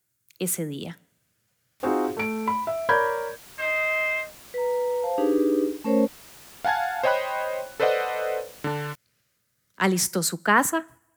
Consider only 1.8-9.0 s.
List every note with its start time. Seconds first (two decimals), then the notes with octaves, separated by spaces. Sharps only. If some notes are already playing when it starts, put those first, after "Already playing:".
1.83 C4 D#4 F4 F#4 G#4 C5
2.17 A3 D7
2.47 B5
2.67 E5
2.89 A#4 C#5 D5 B5 G6 G#6
3.59 C5 D#5
4.54 B4 A#5
5.02 C5 F5 A5
5.18 D4 D#4 G4 G#4 B4
5.84 A3 C#4 A#4 C5 C#5
6.65 F5 F#5 G#5 A5 G#6
7.03 C5 C#5 D#5 G5 B5 F#6
7.80 A4 B4 C5 D5 D#5 F#5
8.64 D3 D4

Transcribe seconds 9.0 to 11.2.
Alistó su casa,